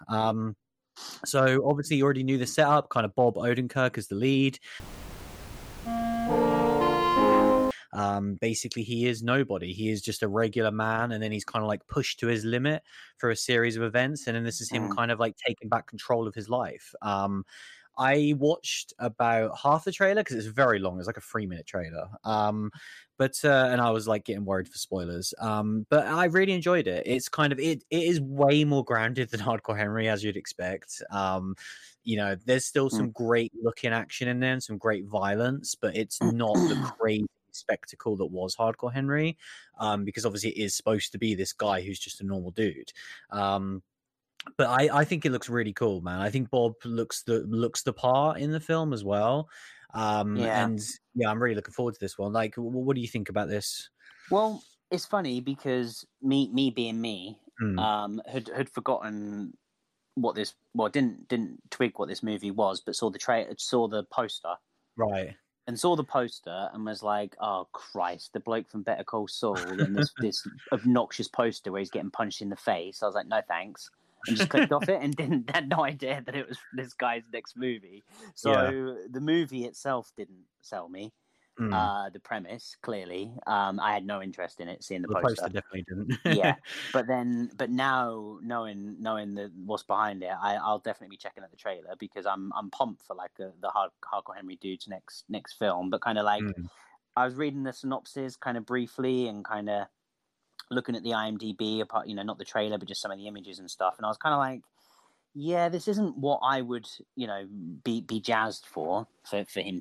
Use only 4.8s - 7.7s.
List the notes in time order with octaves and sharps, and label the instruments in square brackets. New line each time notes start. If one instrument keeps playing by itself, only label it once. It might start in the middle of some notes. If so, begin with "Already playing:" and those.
[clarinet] A#3
[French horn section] D3 A#3 A4 [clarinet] F3
[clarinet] F4
[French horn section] G#3 D#4 [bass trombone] C4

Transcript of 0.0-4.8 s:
Um, so obviously you already knew the setup, kind of Bob Odenkirk as the lead.